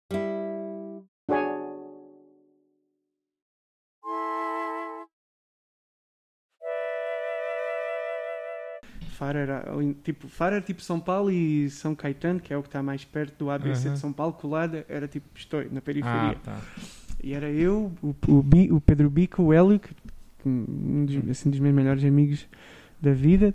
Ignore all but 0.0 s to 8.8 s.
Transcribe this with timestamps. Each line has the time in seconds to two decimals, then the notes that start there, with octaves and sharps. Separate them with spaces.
0.11 G3 E4
1.29 D4 F#4 G#4 C#5 G#5
4.04 E4 A4 G#5 C6
6.61 B4 D5 E5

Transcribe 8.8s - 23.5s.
Faro era tipo, Faro era tipo São Paulo e São Caetano, que é o que está mais perto do ABC Uhum. de São Paulo, colada, era tipo Estoi, na Ah, periferia. tá. E era eu, o, o, o Pedro Bico, o Hélio, que, que um dos, assim, dos meus melhores amigos da vida.